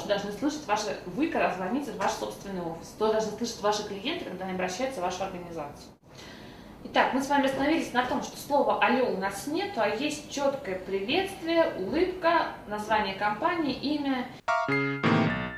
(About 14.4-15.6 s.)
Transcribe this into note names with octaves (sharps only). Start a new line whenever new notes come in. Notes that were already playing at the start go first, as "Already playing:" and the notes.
E5 F5 A#5 C#6 D6 F6
C#3 G#4 C7
A2 C3 D#3 E3 A#3
B1 A6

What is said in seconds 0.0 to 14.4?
что должны слышать ваши, вы, когда звоните в ваш собственный офис. То должны слышать ваши клиенты, когда они обращаются в вашу организацию. Итак, мы с вами остановились на том, что слова «алло» у нас нет, а есть четкое приветствие, улыбка, название компании, имя